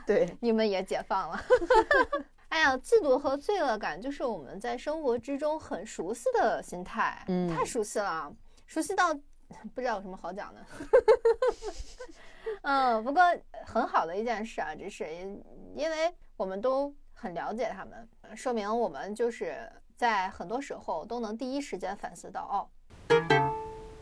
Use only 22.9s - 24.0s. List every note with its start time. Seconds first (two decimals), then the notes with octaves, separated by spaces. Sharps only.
23.10 E3 G#4 A#4
23.30 C#3 G4 A4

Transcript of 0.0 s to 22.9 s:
对，你们也解放了。哎呀，嫉妒和罪恶感就是我们在生活之中很熟悉的心态，嗯，太熟悉了，熟悉到不知道有什么好讲的。嗯，不过很好的一件事啊，这是因为我们都很了解他们，说明我们就是在很多时候都能第一时间反思到哦。